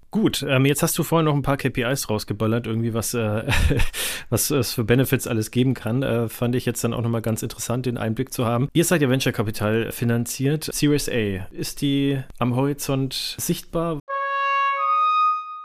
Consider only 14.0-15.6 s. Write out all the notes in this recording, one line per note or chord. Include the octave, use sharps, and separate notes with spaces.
C#5
D#6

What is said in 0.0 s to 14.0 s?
Gut, ähm, jetzt hast du vorhin noch ein paar KPIs rausgeballert, irgendwie was, äh, was es für Benefits alles geben kann. Äh, fand ich jetzt dann auch nochmal ganz interessant, den Einblick zu haben. Ihr seid ja Venture Capital finanziert. Series A, ist die am Horizont sichtbar?